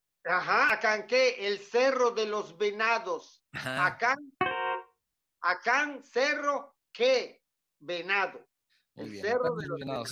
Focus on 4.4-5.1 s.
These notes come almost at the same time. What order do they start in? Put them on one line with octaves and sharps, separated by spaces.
F#4 C5 A#4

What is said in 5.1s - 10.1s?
Acá, cerro, ¿qué? Venado. el cerro de los venados.